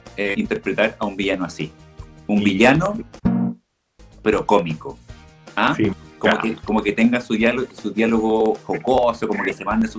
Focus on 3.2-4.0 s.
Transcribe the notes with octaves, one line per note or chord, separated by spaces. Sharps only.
B2 F#3 A#3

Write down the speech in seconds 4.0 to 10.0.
pero cómico. ¿Ah? como, que, como que tenga su diálogo, su diálogo jocoso, como que se mande su